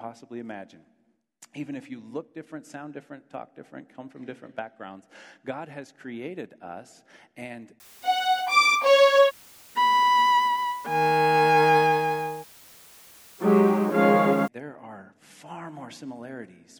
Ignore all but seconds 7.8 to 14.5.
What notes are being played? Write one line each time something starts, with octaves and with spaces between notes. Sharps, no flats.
F#5
D6
C#5
B5
D#3 G#5
F#3 G#3 D#4 G4
D#3 F3 G#3 C#4 C#5 F5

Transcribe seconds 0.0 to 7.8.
possibly imagine. Even if you look different, sound different, talk different, come from different backgrounds, God has created us, and